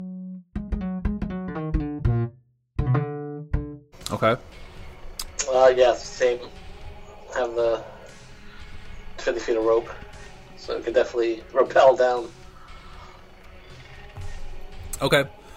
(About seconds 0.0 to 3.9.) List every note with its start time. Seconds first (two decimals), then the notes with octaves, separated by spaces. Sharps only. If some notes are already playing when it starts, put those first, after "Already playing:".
Already playing: F#3
0.55 G#3
0.72 G#3
0.81 F#3
1.05 G#3
1.22 G#3
1.30 F#3
1.48 D3
1.55 D#3
1.74 D#3
1.80 D3
2.05 A#2
2.79 D3
2.86 B2
2.94 D3
3.53 D3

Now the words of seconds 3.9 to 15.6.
Okay. Uh, yes, same. Have the 50 feet of rope. So it could definitely rappel down. Okay.